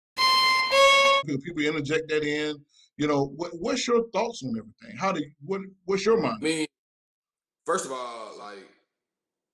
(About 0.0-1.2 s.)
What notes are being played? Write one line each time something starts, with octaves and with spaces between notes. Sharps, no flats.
C6
C#5